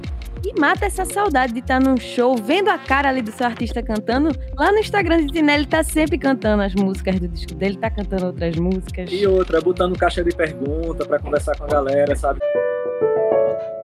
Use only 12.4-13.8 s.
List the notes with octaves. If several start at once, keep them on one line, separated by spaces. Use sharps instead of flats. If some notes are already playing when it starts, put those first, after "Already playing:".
Already playing: D5
B4
B4
A4
E5
C#5
E5